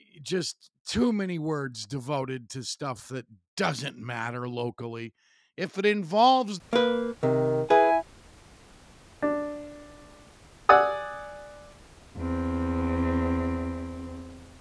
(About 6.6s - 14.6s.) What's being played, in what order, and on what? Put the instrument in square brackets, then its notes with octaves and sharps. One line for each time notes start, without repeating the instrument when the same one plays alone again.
[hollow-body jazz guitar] A#3 B4
[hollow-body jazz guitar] C3 [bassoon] D#3
[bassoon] E4 [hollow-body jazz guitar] G#4 B4 [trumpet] G#5
[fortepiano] D4
D5 F#5 G#5 D#6 E6
[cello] E2 C4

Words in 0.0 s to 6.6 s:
just too many words devoted to stuff that doesn't matter locally. If it involves